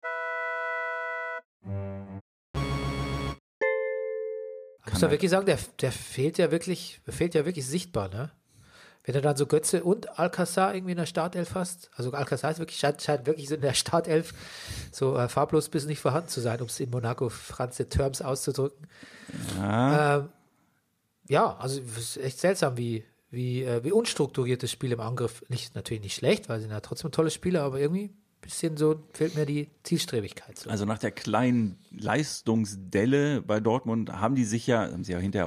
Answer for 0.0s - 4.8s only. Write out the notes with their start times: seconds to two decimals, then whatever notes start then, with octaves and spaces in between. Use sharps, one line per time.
0.04 B4 E5
1.66 G2
2.54 C2 C#3 C#6
3.61 A4 C5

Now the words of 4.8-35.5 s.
Muss ja wirklich sagen, der, der fehlt ja wirklich, fehlt ja wirklich sichtbar, ne? Wenn er dann so Götze und Alcazar irgendwie in der Startelf hast, also Alcazar ist wirklich, scheint, scheint wirklich so in der Startelf so äh, farblos bis nicht vorhanden zu sein, um es in Monaco Franze Terms auszudrücken. Ja. Ähm, ja, also es ist echt seltsam, wie, wie, äh, wie unstrukturiert das Spiel im Angriff. Nicht, natürlich nicht schlecht, weil sie sind ja trotzdem tolle Spieler, aber irgendwie bisschen so fehlt mir die Zielstrebigkeit. So. Also nach der kleinen Leistungsdelle bei Dortmund haben die sich ja, haben sie ja hinterher